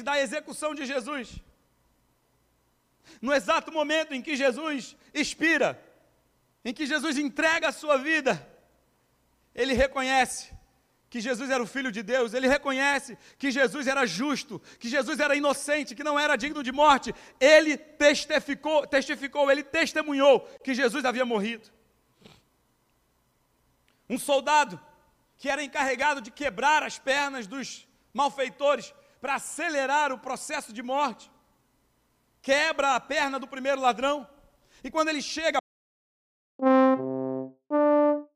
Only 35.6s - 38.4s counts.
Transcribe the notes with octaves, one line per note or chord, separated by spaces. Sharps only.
C4
C3
D4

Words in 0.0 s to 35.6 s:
da execução de Jesus. No exato momento em que Jesus expira, em que Jesus entrega a sua vida, ele reconhece que Jesus era o Filho de Deus, ele reconhece que Jesus era justo, que Jesus era inocente, que não era digno de morte. Ele testificou, testificou, ele testemunhou que Jesus havia morrido. Um soldado que era encarregado de quebrar as pernas dos malfeitores, para acelerar o processo de morte. Quebra a perna do primeiro ladrão, e quando ele chega